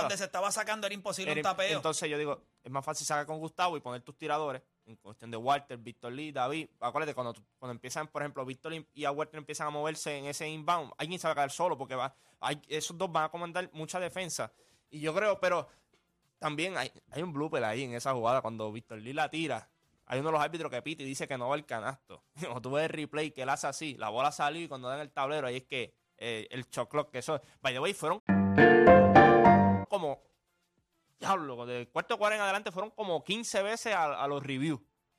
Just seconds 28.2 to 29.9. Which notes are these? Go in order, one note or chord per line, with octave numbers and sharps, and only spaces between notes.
G2
D3 A#3 F4
G2 C5 F5
D3 A#3 F4 D5 G5
G2 F5 A#5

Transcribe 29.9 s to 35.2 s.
como Diablo, del cuarto cuarto en adelante fueron como 15 veces a, a los reviews.